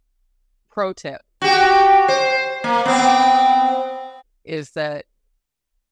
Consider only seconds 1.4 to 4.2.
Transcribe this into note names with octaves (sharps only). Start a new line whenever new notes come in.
F#4 G4
C5
A#3
B3 C4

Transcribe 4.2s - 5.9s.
is that